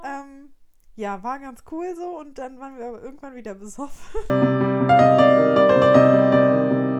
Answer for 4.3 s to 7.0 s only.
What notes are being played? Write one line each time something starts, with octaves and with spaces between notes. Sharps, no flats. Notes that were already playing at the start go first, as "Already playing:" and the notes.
Already playing: C3 G3 D5
C3
G3
C3
F5
C3 D#5
C3 D5
D#3
G3 D5
C5
C3
D5
C3 D#5
G3
C3 D5
D#3
C3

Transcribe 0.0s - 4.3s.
Ähm, ja, war ganz cool so und dann waren wir aber irgendwann wieder besoffen.